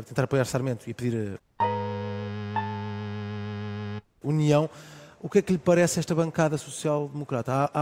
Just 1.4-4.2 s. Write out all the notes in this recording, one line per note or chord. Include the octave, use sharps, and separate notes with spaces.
G#2 B4 D#5 A#5
A5